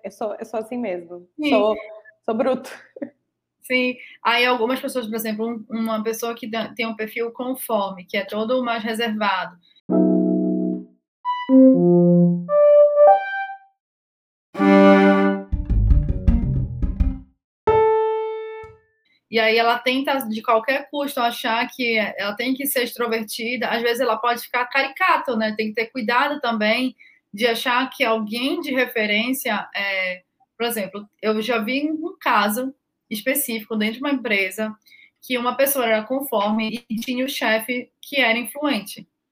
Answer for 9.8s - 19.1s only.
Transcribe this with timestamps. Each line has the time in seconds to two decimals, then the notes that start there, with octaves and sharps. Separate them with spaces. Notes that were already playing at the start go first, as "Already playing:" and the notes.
9.89 F#3 B3 D#4 F4 G#4 E5
11.25 B5
11.49 C4
11.74 F3
12.48 D5
12.96 D5
13.07 G5
14.57 G3 D4
15.52 D4
15.70 G#1
15.90 D3
16.09 F#2
16.28 A#3
16.42 C2
16.56 E1
16.82 G#3
17.00 C4
17.67 A4